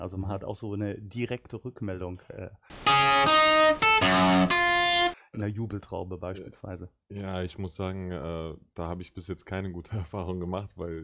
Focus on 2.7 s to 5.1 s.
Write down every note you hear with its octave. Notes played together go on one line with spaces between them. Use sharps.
C#4 G#4
D#4
A4
F#2
F4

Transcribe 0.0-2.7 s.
Also man hat auch so eine direkte Rückmeldung äh,